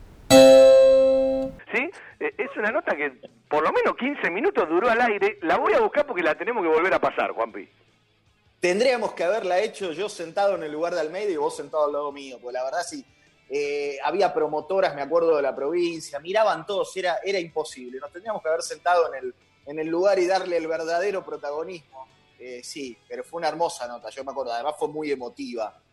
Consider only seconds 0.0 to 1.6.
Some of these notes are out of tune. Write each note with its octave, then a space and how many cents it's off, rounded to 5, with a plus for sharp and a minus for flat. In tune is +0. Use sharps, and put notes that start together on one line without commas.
C4 +25 E5 -5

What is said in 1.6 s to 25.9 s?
¿sí? Eh, es una nota que por lo menos 15 minutos duró al aire. La voy a buscar porque la tenemos que volver a pasar, Juanpi. Tendríamos que haberla hecho yo sentado en el lugar de Almeida y vos sentado al lado mío, pues la verdad sí. Eh, había promotoras, me acuerdo, de la provincia, miraban todos, era, era imposible. Nos tendríamos que haber sentado en el, en el lugar y darle el verdadero protagonismo. Eh, sí, pero fue una hermosa nota, yo me acuerdo, además fue muy emotiva.